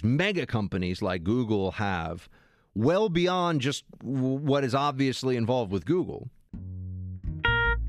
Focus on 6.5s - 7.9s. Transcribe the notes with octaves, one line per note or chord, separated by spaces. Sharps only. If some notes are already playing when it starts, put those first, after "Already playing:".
F#2
F2 D#3
A#1 A#2 A#4
A1 C#3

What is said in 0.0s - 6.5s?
mega companies like Google have, well beyond just what is obviously involved with Google,